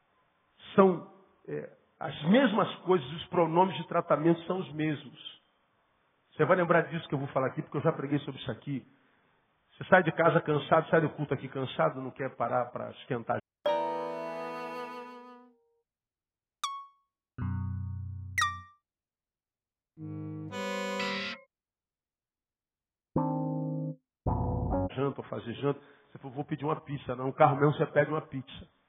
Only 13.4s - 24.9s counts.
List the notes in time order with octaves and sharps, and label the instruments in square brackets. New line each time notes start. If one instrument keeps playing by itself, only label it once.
[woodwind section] E3 [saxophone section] A3 B3 [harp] A#4 G5 A#5 [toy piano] D5
[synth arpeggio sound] C#6
[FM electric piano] F#2 B2
[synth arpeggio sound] D6 A#6
[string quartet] G#2 [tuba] D#3
[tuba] G3 [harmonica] B3 [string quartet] C5 C#5
[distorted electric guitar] A#3 E5
[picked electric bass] D#3 C4 D4
A1 F2 B2
G1 F#2 C3 C#4